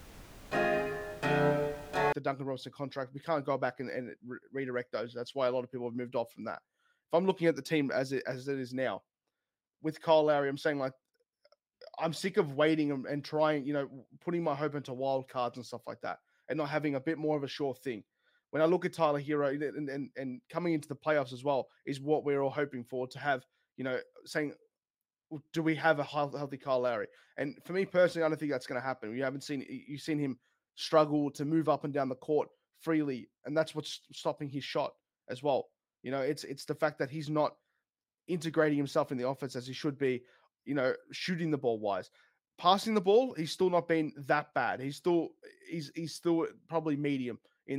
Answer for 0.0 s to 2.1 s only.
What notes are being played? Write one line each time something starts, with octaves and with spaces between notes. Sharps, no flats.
D#3 G#3 C4 F4 G#4
F2 D3 G3
D3 F#3 A3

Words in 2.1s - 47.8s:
the Duncan Robinson contract. We can't go back and, and re- redirect those. That's why a lot of people have moved off from that. If I'm looking at the team as it as it is now, with Kyle Lowry, I'm saying like I'm sick of waiting and, and trying, you know, putting my hope into wild cards and stuff like that, and not having a bit more of a sure thing. When I look at Tyler Herro and, and, and coming into the playoffs as well, is what we're all hoping for to have, you know, saying, do we have a healthy Kyle Lowry? And for me personally, I don't think that's going to happen. You haven't seen you've seen him struggle to move up and down the court freely, and that's what's stopping his shot as well. You know, it's it's the fact that he's not integrating himself in the offense as he should be. You know, shooting the ball wise, passing the ball, he's still not been that bad. He's still he's he's still probably medium in